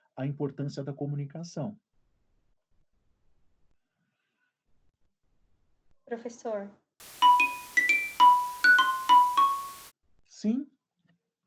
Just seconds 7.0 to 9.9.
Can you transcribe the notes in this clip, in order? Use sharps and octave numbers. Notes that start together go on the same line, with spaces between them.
B5
D#7
B6
D7
B5
F#6
C6
B5
C#6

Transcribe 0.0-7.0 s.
a importância da comunicação. Professor.